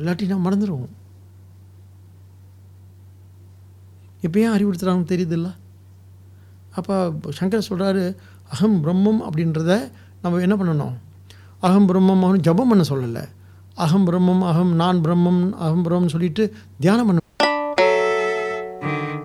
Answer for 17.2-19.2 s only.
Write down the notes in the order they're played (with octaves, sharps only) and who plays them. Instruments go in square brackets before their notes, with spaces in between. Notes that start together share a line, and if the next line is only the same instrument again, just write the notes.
[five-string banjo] D4 B5
[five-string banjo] F#3 [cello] A4 E5
[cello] D3 D#3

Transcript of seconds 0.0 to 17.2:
இல்லாட்டி நான் மறந்துடுவோம் இப்போ ஏன் அறிவுறுத்துகிறாங்கன்னு தெரியுதுல்ல? அப்போ சங்கர் சொல்கிறாரு அகம் பிரம்மம் அப்படின்றத நம்ம என்ன பண்ணணும்? அகம் பிரம்மம் அவனு ஜபம் பண்ண சொல்லலை. அகம் பிரம்மம் அகம் நான் பிரம்மம் அகம் பிரம்மம் சொல்லிட்டு தியானம் பண்ண